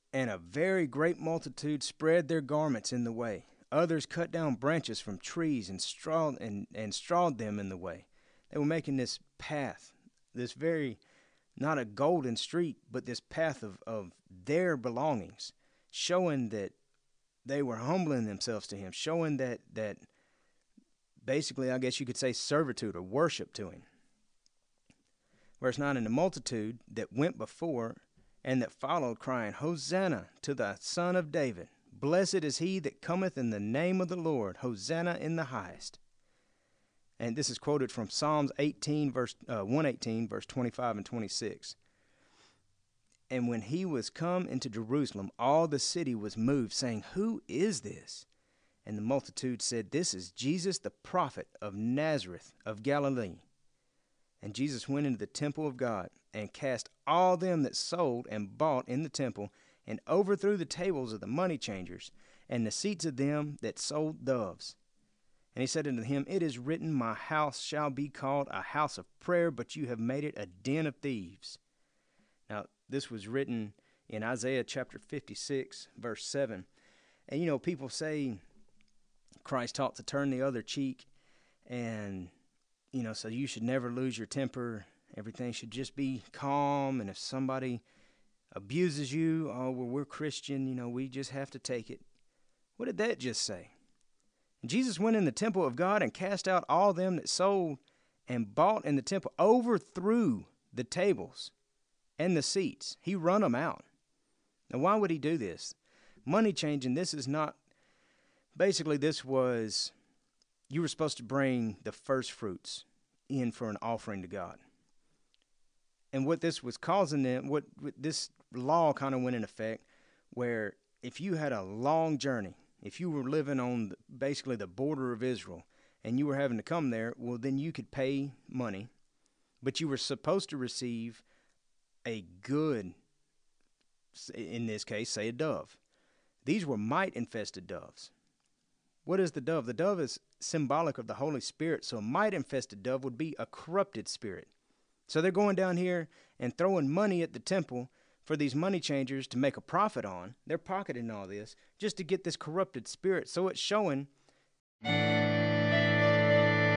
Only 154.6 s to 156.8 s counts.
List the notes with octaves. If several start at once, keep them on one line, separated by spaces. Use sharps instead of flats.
A2 E3 A3 D4 F#5
E5
D5
D5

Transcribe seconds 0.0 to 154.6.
And a very great multitude spread their garments in the way. Others cut down branches from trees and strawed and, and strawed them in the way. They were making this path, this very not a golden street, but this path of, of their belongings, showing that they were humbling themselves to him, showing that that basically I guess you could say servitude or worship to him. Verse 9 And the multitude that went before and that followed, crying, Hosanna to the Son of David. Blessed is he that cometh in the name of the Lord. Hosanna in the highest. And this is quoted from Psalms 18, verse uh, 118, verse 25 and 26. And when he was come into Jerusalem, all the city was moved, saying, Who is this? And the multitude said, This is Jesus the prophet of Nazareth of Galilee. And Jesus went into the temple of God, and cast all them that sold and bought in the temple, and overthrew the tables of the money changers, and the seats of them that sold doves. And he said unto him, It is written, My house shall be called a house of prayer, but you have made it a den of thieves. Now, this was written in Isaiah chapter 56, verse 7. And you know, people say Christ taught to turn the other cheek, and you know, so you should never lose your temper. Everything should just be calm. And if somebody abuses you, oh, well, we're Christian, you know, we just have to take it. What did that just say? Jesus went in the temple of God and cast out all them that sold and bought in the temple, overthrew the tables and the seats. He run them out. Now, why would he do this? Money changing, this is not, basically, this was you were supposed to bring the first fruits in for an offering to God. And what this was causing them, what, what this law kind of went in effect, where if you had a long journey, if you were living on the, basically the border of Israel and you were having to come there, well, then you could pay money, but you were supposed to receive a good, in this case, say a dove. These were mite infested doves. What is the dove? The dove is symbolic of the Holy Spirit. So a mite infested dove would be a corrupted spirit. So they're going down here and throwing money at the temple for these money changers to make a profit on. They're pocketing all this just to get this corrupted spirit. So it's showing